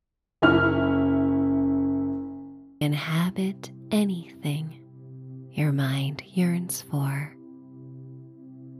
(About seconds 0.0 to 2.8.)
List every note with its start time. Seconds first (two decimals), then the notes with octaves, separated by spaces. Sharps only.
0.42 F#1 C#4 E4 F6